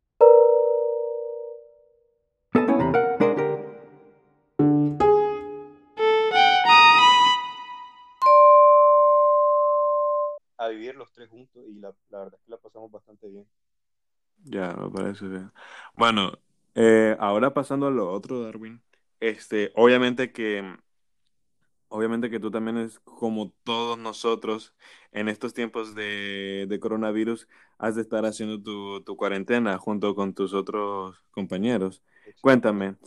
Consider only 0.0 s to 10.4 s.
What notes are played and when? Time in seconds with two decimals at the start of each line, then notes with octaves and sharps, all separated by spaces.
0.21 A#4 B4 D5 A#5
2.55 B3 A4 D#5 A5
2.68 A3 B3 C#4 E4
2.79 E2 C3 A#5 B5
2.94 A#4 F5 F#5
3.20 G#3 D4 A#4 C5 D#5
3.36 D3 G4 A#4
4.59 D3
5.00 G#4
5.99 A4
6.33 F#5 G5
6.66 A#5 D#6
7.01 B5
8.22 D5 C6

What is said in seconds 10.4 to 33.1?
a vivir los tres juntos y la, la verdad es que la pasamos bastante bien. Ya, me parece bien. Bueno, eh, ahora pasando a lo otro, Darwin. Este, obviamente que Obviamente que tú también es como todos nosotros en estos tiempos de, de coronavirus, has de estar haciendo tu, tu cuarentena junto con tus otros compañeros. Cuéntame,